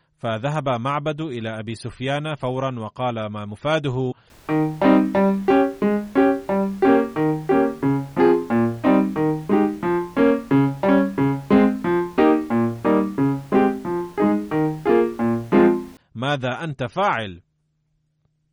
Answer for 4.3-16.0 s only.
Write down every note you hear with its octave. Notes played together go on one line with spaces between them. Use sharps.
D#3
G3 C4 D#4
G3
C#4 G4
G#3
C#4 G4
G3
A#3 C#4 G4
D#3
A#3 C#4 G4
C#3
F3 C4 F4 G#4
A#2
G3 C4 D#4
D#3
G#3 D#4 G4
F3
A#3 C#4
C#3
G3
C#4
C#3
G#3 C4
F3
A#3 D#4 G4
A#2
G3 A#3 D#4
C#3
G#3 C4 G4
F3
G#3 D#4 G#4
D#3
A#3 F4 G#4
A#2
F3 G#3 C4 F4